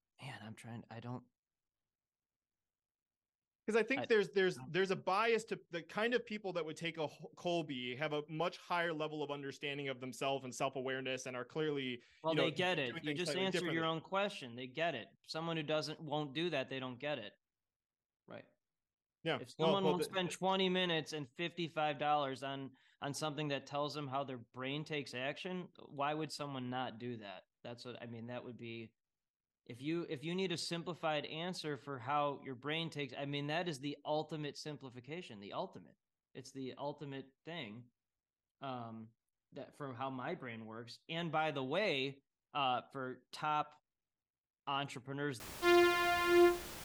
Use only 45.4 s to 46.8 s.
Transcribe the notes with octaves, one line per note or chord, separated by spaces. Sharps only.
F4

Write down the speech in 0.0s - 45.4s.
man, I'm trying. I don't. Because I think I- there's there's there's a bias to the kind of people that would take a Kolbe have a much higher level of understanding of themselves and self awareness and are clearly Well, you know, they get it. You just answered your own question. They get it. Someone who doesn't won't do that, they don't get it. Right. yeah. If someone well, won't th- spend 20 minutes and $55 on on something that tells them how their brain takes action, why would someone not do that? That's what I mean. That would be if you if you need a simplified answer for how your brain takes I mean that is the ultimate simplification, the ultimate. It's the ultimate thing um that for how my brain works. And by the way, uh for top entrepreneurs